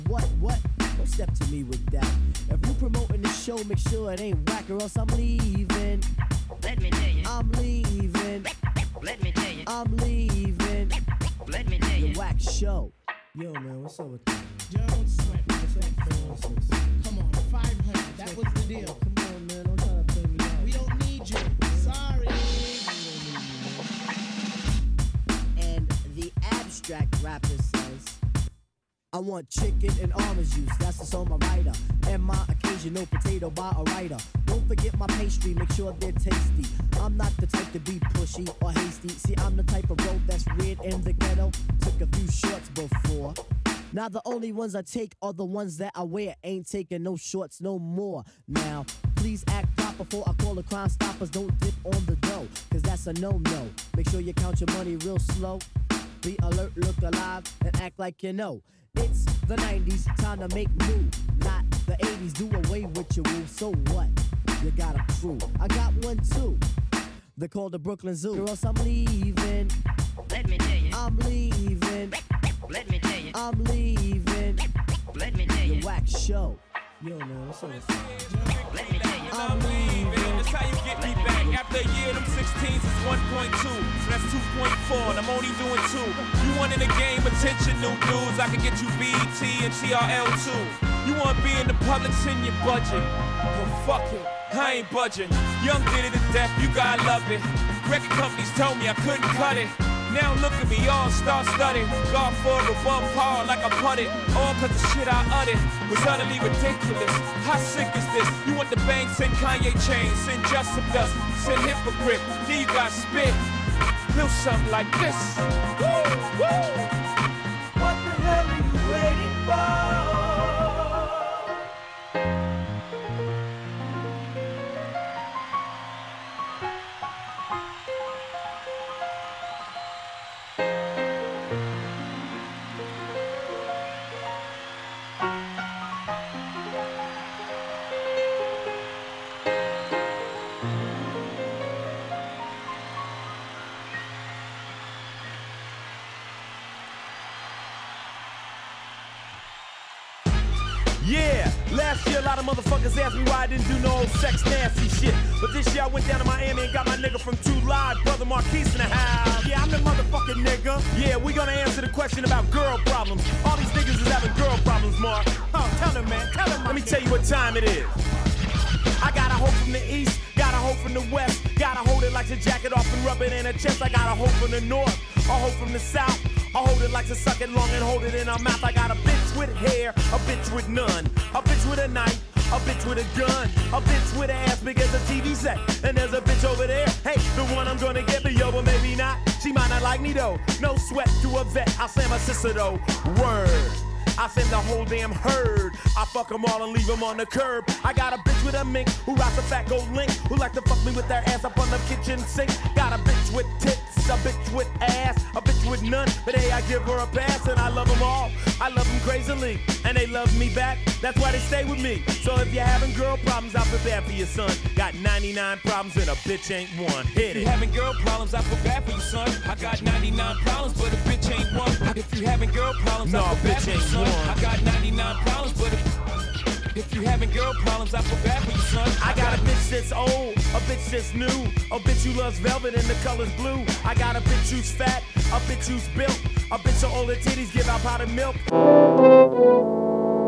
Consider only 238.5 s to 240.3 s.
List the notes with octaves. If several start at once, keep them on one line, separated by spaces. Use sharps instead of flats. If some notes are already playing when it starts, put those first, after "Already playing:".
Already playing: E2 C3 E3
D4 D5
C4 C5
F#2 E3 A3 B3 B4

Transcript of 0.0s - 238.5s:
What, what? Don't step to me with that. If you promoting the show, make sure it ain't whack or else I'm leaving. Let me tell you. I'm leaving. Let me tell you. I'm leaving. Let me tell you. The whack show. Yo, man, what's up with that? Don't sweat me. Come on, 500. That was the deal. Come on, man. Don't try to play me out. We don't need you. Sorry. And the abstract rapper says. I want chicken and orange juice, that's the song my writer. And my occasional potato by a writer. Don't forget my pastry, make sure they're tasty. I'm not the type to be pushy or hasty. See, I'm the type of road that's weird in the ghetto. Took a few shorts before. Now the only ones I take are the ones that I wear. Ain't taking no shorts no more. Now, please act proper before I call the crime stoppers. Don't dip on the dough, cause that's a no-no. Make sure you count your money real slow. Be alert, look alive, and act like you know. It's the 90s, time to make new. Not the 80s, do away with your rules. So what? You got a crew. I got one too. They're called the Brooklyn Zoo. Or else I'm leaving. Let me tell you. I'm leaving. Let me tell you. I'm leaving. Let me tell Your you. wax show. Yo, man, what's up? Let me tell you. I'm leaving. leaving. That's how you get me back. After a year, them 16s is 1.2. So that's 2.4, and I'm only doing two. You want in the game attention, new dudes. I can get you BET and TRL too. You want to be in the public, send your budget. Well, fuck it. I ain't budging. Young did it to death, you gotta love it. Record companies told me I couldn't cut it. Now look at me, all star studded. God for above par like I putted. All cause the shit I uttered was utterly ridiculous. How sick is this? You want the bang, send Kanye chains, send Justin Dust, send Hypocrite. Yeah, you got spit. Feel something like this. Woo, woo. Lot of motherfuckers asked me why I didn't do no old sex nasty shit. But this year I went down to Miami and got my nigga from Two Live, brother Marquis in the house. Yeah, I'm the motherfucking nigga. Yeah, we gonna answer the question about girl problems. All these niggas is having girl problems, Mark. Oh, tell him, man, tell him. Let me tell you what time it is. I got a hoe from the east, got a hoe from the west. Gotta hold it like a jacket off and rub it in her chest. I got a hoe from the north, a hoe from the south. I hold it like to suck it long and hold it in her mouth. I got a with hair, a bitch with none, a bitch with a knife. A bitch with a gun, a bitch with an ass big as a TV set. And there's a bitch over there, hey, the one I'm gonna get me over, maybe not. She might not like me though. No sweat to a vet, I'll say my sister though. Word. I send the whole damn herd. I fuck them all and leave them on the curb. I got a bitch with a mink who rocks a fat gold link. Who like to fuck me with their ass up on the kitchen sink. Got a bitch with tits, a bitch with ass, a bitch with none. But hey, I give her a pass and I love them all. I love them crazily and they love me back. That's why they stay with me. So if you're having girl problems, I feel bad for your son. Got 99 problems and a bitch ain't one. Hit you it. having girl problems, I feel bad for you, son. I got 99 problems, but a bitch ain't one. If you having girl problems, No, I feel bad bitch for you, ain't son. one. I got 99 problems, but a, if you having girl problems, I feel bad for you, son. I got a bitch that's old, a bitch that's new, a bitch who loves velvet and the color's blue. I got a bitch who's fat, a bitch who's built, a bitch with all the titties give out powdered milk.